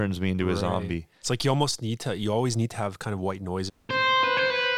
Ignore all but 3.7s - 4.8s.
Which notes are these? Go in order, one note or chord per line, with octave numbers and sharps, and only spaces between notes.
C5
B4
C5
B4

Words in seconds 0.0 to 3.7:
turns me into a Right. zombie? It's like you almost need to, you always need to have kind of white noise